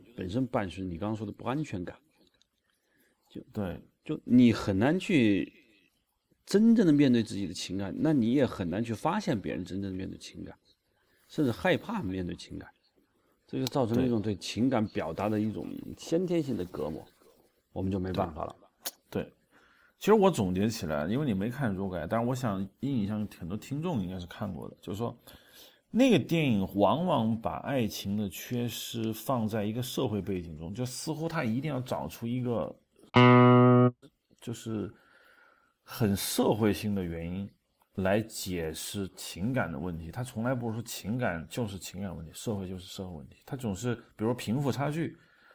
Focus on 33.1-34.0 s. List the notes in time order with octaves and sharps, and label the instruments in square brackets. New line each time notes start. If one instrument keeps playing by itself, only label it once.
[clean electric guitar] B2